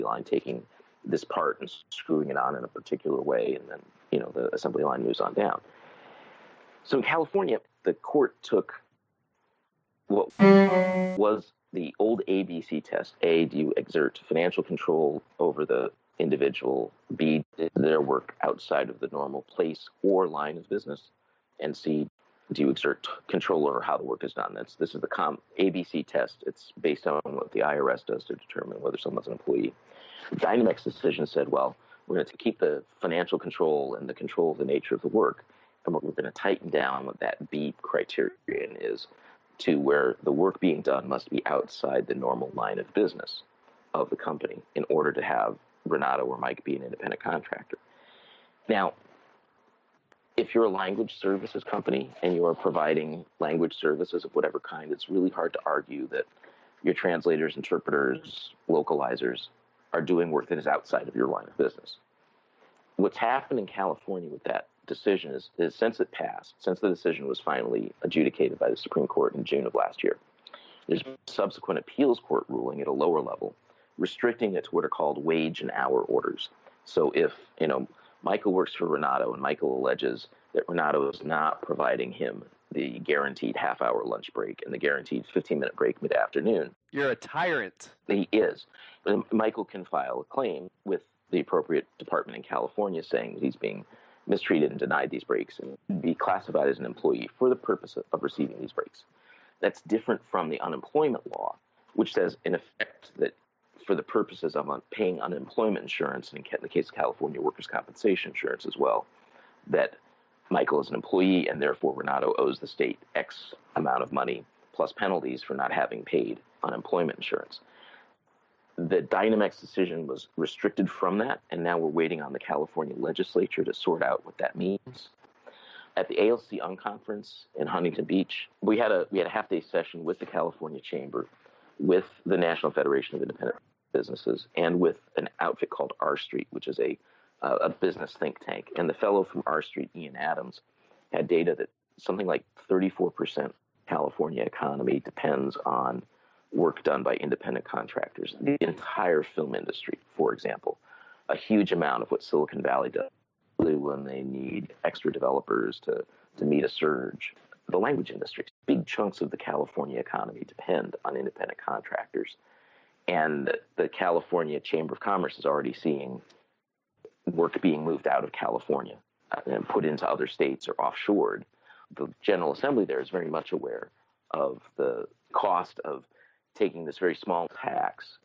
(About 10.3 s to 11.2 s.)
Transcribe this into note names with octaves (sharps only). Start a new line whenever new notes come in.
G3
F#3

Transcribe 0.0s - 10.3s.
line, taking this part and screwing it on in a particular way, and then, you know, the assembly line moves on down. So in California, the court took what